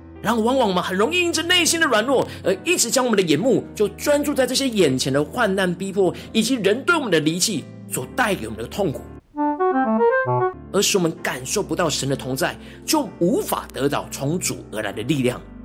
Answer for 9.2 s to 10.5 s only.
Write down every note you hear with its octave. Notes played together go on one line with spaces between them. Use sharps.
D4
F#4
C4
A3
A#4
C5
B2
F#4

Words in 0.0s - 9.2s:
然后往往我们很容易因着内心的软弱，而一直将我们的眼目就专注在这些眼前的患难逼迫，以及人对我们的离弃所带给我们的痛苦，